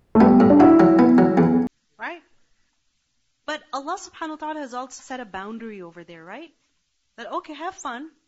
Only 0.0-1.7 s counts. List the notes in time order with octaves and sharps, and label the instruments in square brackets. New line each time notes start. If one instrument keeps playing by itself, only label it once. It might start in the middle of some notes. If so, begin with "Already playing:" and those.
[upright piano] A3
[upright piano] G3 [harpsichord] B3
[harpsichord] A2
[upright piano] D4
[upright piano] E4 [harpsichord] F#4
[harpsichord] F#3
B3
F#3
E2